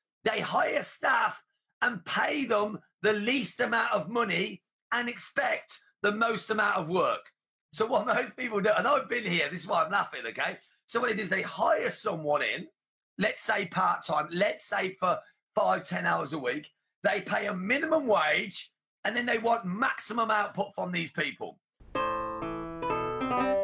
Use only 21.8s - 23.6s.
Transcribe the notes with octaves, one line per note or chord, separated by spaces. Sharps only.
A2 C5
E3
B4
B2 A4
C4
B3
G3 C4